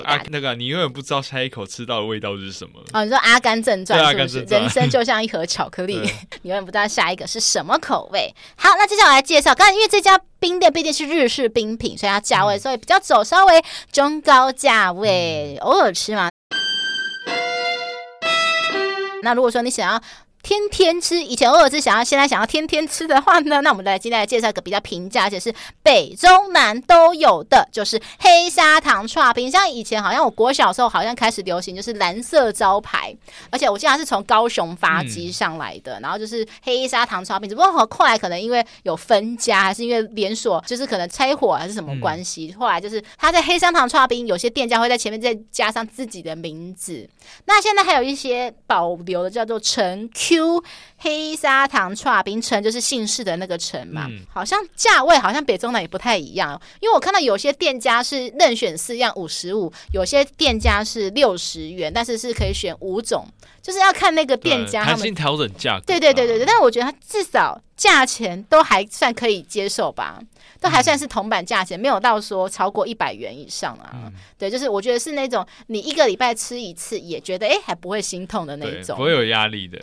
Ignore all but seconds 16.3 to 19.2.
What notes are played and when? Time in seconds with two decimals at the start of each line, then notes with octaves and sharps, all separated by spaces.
16.51 G6
17.24 B4 F5
18.22 E5 D#6
18.72 G4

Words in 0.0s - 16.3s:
就像阿那个，你永远不知道下一口吃到的味道是什么。哦，你说《阿甘正传》是不是？人生就像一盒巧克力，你永远不知道下一个是什么。口味好，那接下来来介绍。刚才因为这家冰店毕竟是日式冰品，所以它价位所以比较走稍微中高价位，偶尔吃嘛。